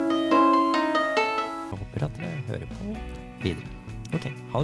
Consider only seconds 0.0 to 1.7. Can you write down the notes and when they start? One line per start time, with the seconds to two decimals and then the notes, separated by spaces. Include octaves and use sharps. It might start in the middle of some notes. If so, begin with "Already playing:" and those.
Already playing: C#4 E4
0.10 D#5
0.31 C#4 E4 C5
0.53 C6
0.74 D#4
0.95 D#5
1.17 A4
1.38 E5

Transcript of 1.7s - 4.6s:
håper at dere hører på videre. Ok, ha